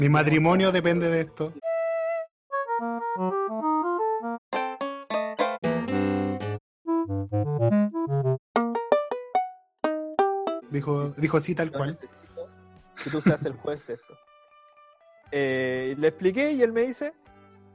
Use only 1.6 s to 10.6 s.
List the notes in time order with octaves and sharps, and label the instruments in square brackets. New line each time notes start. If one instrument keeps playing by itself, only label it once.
[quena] E5
[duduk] C#5
A#4
A#3
A#4
F#3
G4
A3
D#4
F4
A4
A#3
[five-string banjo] C4 A4 G5
C#4
A3 D#5
A3 B4 C5 F5 G5
[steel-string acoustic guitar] E2 F3 A#3 [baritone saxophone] E3
[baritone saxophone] G2 [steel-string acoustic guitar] C4 F#4
[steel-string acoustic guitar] G#2 D4
[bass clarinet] E4
G2
G#2
D3
A#2
G#3
E4
C#3
C3
[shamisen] A#3
A#4
D5
B4
F#5
D#4
G4
E4